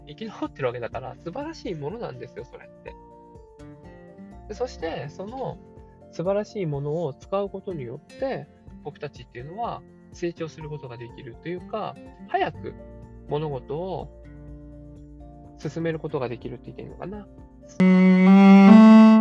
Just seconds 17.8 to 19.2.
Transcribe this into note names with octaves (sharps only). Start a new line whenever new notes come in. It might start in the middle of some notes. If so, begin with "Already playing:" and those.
Already playing: F#3
G3
A3